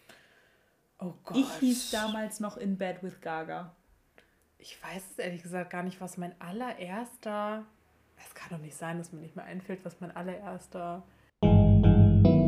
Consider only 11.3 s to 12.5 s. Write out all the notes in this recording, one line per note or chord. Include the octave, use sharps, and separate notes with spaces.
G#1 G2 E3 G#3
G#1 G2 E3 G#3
D#3 F#3 B3 E4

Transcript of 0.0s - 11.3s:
Oh Gott. Ich hieß damals noch In Bed with Gaga. Ich weiß es ehrlich gesagt gar nicht, was mein allererster. Es kann doch nicht sein, dass mir nicht mehr einfällt, was mein allererster